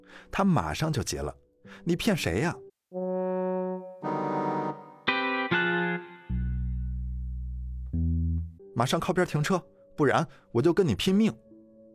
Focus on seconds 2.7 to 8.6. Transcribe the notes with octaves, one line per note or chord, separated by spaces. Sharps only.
F#3
D3 D#3 F#3 G3 B3 D#4
C4 G4 B4
F3 F4 G#4 A5 F#6
B1
E2